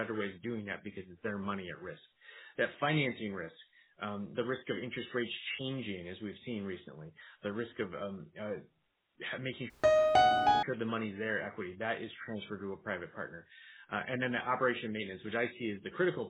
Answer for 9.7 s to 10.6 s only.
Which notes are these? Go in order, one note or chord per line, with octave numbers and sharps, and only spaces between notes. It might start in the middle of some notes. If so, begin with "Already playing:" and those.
D#5
F#5
G#5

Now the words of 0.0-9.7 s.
better ways of doing that because it's their money at risk. That financing risk, um, the risk of interest rates changing, as we've seen recently, the risk of um, uh, making